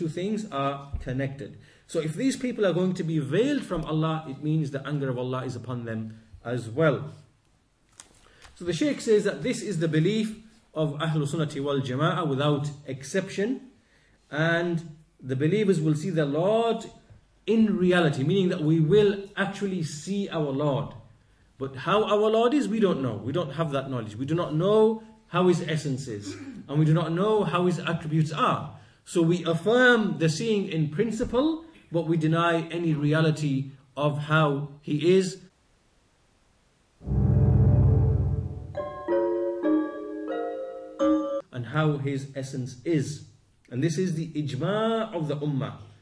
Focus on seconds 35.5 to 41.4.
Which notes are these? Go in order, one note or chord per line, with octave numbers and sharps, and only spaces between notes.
C2 F2 G#2 D3
F#4 D5 F#5
F4 A4 C#5
D#4 G#4 D5
A#4 C5 F5
D#4 C#5 D6 E6